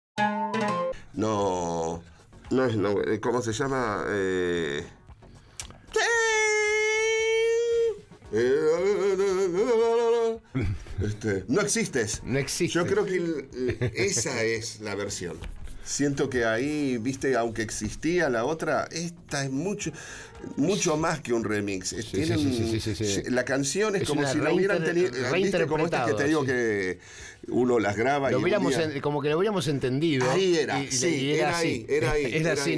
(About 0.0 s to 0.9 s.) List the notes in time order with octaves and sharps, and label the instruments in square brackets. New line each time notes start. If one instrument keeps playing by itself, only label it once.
[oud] G#3 [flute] A5
[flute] A5
[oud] A3 [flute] B5
[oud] G#3
[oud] F3 [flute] C6